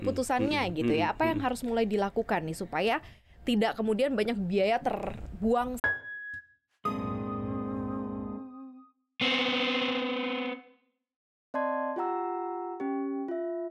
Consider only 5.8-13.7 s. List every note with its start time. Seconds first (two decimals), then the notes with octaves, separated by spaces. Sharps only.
5.84 G#6
6.85 B1 F#2 A2 G#3 A#3 C4 D4 D#6
9.21 B3 C4
11.54 C4 D5 D#5 A5 C6 G#6
11.96 F4 G4 F#5 A#5 E6
12.80 C#4 G4
13.28 F4 E5